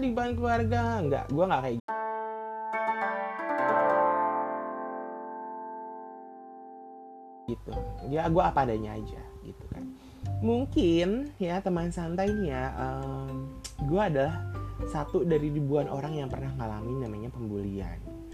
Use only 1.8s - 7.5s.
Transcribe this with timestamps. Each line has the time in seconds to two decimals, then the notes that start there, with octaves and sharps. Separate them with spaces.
1.88 A3 A4
2.73 A3 A4
2.87 A3 A4
3.01 G3 G4
3.39 E4
3.49 D4
3.58 C3 C4
3.68 A2 A3
3.79 G3
3.89 F3